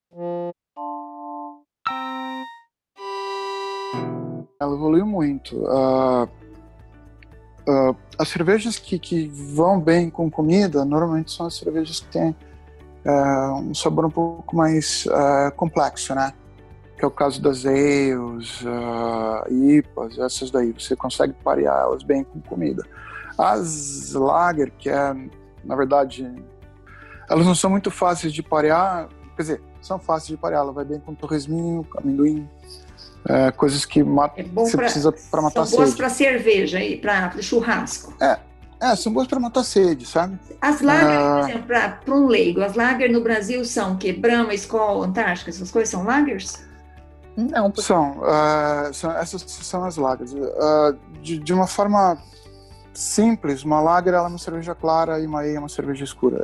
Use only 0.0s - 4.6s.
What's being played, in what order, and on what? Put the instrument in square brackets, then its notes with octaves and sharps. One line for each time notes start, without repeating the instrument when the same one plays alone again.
[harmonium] F3
[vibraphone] D4 D5 F5 A5 C6
[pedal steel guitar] C4 G5 E6 [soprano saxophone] A#5
[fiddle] G4 B5
[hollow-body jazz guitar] B2 D3 E3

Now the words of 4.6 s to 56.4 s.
ela evoluiu muito. Uh, uh, as cervejas que, que vão bem com comida, normalmente são as cervejas que têm uh, um sabor um pouco mais complexo, né? Que é o caso das ales, IPAs, essas daí. Você consegue parear elas bem com comida. As lager, que é, na verdade, elas não são muito fáceis de parear, quer dizer, são fáceis de parear, ela vai bem com torresminho, com amendoim, é, coisas que é você pra, precisa para matar são boas para cerveja e para churrasco. É, é, são boas para matar sede, sabe? As lager, ah, por exemplo, para um leigo, as lager no Brasil são o quê? Brahma, Skol, Antártica, essas coisas são lagers? Não. Porque... São, uh, são, essas são as lagers. Uh, de, de, uma forma simples, uma lager é uma cerveja clara e uma ale é uma cerveja escura.